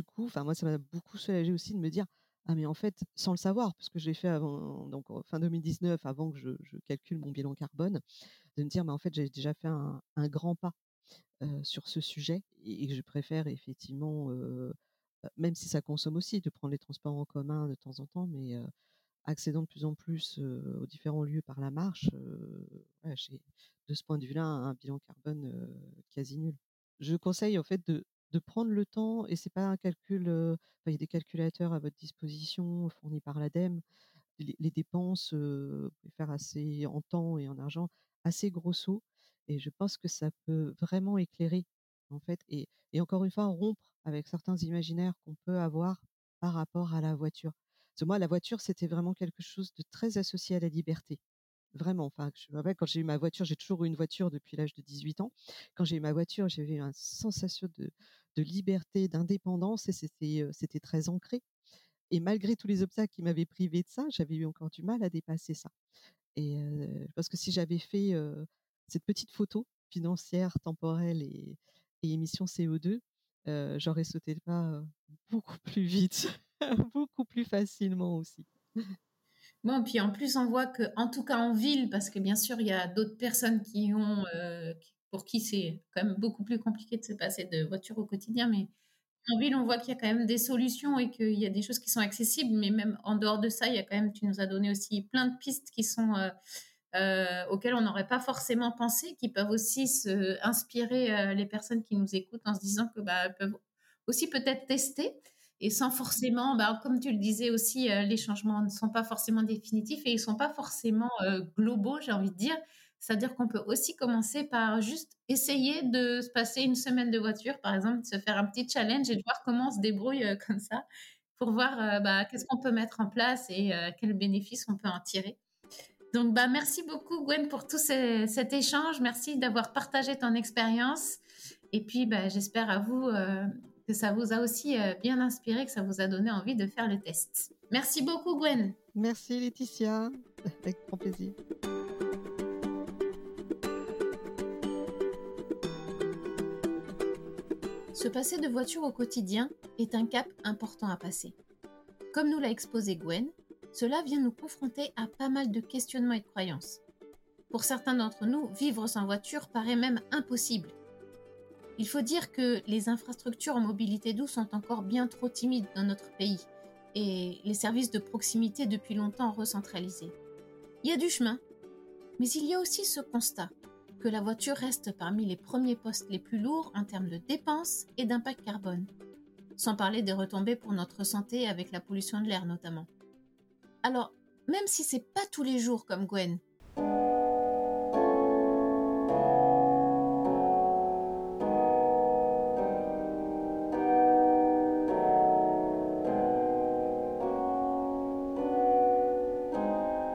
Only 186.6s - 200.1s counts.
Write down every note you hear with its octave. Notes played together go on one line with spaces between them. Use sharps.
G#3 B3 D4
A3 C#4 F4 A4
C#3 E3 G#3 B3
F#3 A3 C4
D#3 G#3 B3
G3 C4 D#4
B3 D#4 G4
D#3 F#3 A3
B2 G#3 C4
A#3 C#4 F#4
B3 D4 F#4 B4
G#3 C4 D#4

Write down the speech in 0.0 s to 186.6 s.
coup, enfin moi ça m'a beaucoup soulagé aussi de me dire ah mais en fait sans le savoir parce que je l'ai fait avant donc fin 2019 avant que je, calcule mon bilan carbone de me dire mais en fait j'ai déjà fait un, grand pas sur ce sujet et, que je préfère effectivement même si ça consomme aussi de prendre les transports en commun de temps en temps mais accédant de plus en plus aux différents lieux par la marche j'ai de ce point de vue-là un bilan carbone quasi nul je conseille en fait de, prendre le temps, et c'est pas un calcul, il y a des calculateurs à votre disposition fournis par l'ADEME, les, dépenses, vous pouvez faire assez en temps et en argent, assez grosso, et je pense que ça peut vraiment éclairer en fait, et, et encore une fois rompre avec certains imaginaires qu'on peut avoir par rapport à la voiture. Parce que moi, la voiture, c'était vraiment quelque chose de très associé à la liberté. Vraiment, enfin, je me rappelle quand j'ai eu ma voiture, j'ai toujours eu une voiture depuis l'âge de 18 ans. Quand j'ai eu ma voiture, j'avais une sensation de, de liberté, d'indépendance et c'était, c'était très ancré. Et malgré tous les obstacles qui m'avaient privé de ça, j'avais eu encore du mal à dépasser ça. Et parce que si j'avais fait cette petite photo financière, temporelle et, et émission CO2, j'aurais sauté le pas beaucoup plus vite, beaucoup plus facilement aussi. Bon, puis en plus, on voit que, en tout cas en ville, parce que bien sûr, il y a d'autres personnes qui ont, euh, pour qui c'est quand même beaucoup plus compliqué de se passer de voiture au quotidien, mais en ville, on voit qu'il y a quand même des solutions et qu'il y a des choses qui sont accessibles, mais même en dehors de ça, il y a quand même, tu nous as donné aussi plein de pistes qui sont euh, euh, auxquelles on n'aurait pas forcément pensé, qui peuvent aussi se inspirer les personnes qui nous écoutent en se disant que bah peuvent aussi peut-être tester et sans forcément, bah, comme tu le disais aussi, les changements ne sont pas forcément définitifs et ils sont pas forcément globaux, j'ai envie de dire. C'est-à-dire qu'on peut aussi commencer par juste essayer de se passer une semaine de voiture, par exemple, de se faire un petit challenge et de voir comment on se débrouille euh, comme ça pour voir euh, bah, qu'est-ce qu'on peut mettre en place et euh, quels bénéfices on peut en tirer. Donc, bah, merci beaucoup, Gwen, pour tout cet échange. Merci d'avoir partagé ton expérience. Et puis, bah, j'espère à vous que ça vous a aussi bien inspiré, que ça vous a donné envie de faire le test. Merci beaucoup, Gwen. Merci, Laetitia. Avec grand plaisir. Se passer de voiture au quotidien est un cap important à passer. Comme nous l'a exposé Gwen, cela vient nous confronter à pas mal de questionnements et de croyances. Pour certains d'entre nous, vivre sans voiture paraît même impossible. Il faut dire que les infrastructures en mobilité douce sont encore bien trop timides dans notre pays et les services de proximité depuis longtemps recentralisés. Il y a du chemin, mais il y a aussi ce constat que la voiture reste parmi les premiers postes les plus lourds en termes de dépenses et d'impact carbone, sans parler des retombées pour notre santé avec la pollution de l'air notamment. Alors, même si c'est pas tous les jours comme Gwen,